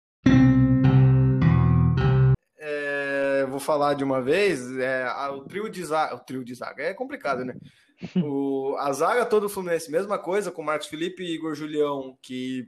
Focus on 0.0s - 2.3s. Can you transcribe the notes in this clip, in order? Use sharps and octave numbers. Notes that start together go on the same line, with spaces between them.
C2 B2 C4
C2 C3
E2 B2
C2 C3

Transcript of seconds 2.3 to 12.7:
É, vou falar de uma vez, é, a- o trio de zaga, o trio de zaga é complicado, né? O, a zaga toda do Fluminense, mesma coisa, com Marcos Felipe e Igor Julião, que